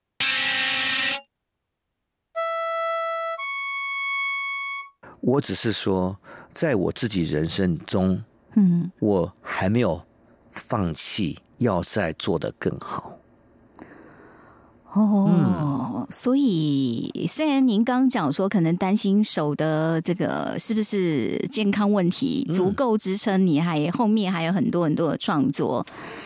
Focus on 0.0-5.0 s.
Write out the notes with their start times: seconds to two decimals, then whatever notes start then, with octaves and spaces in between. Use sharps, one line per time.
0.21 C4 C#4
2.36 E5
3.38 C#6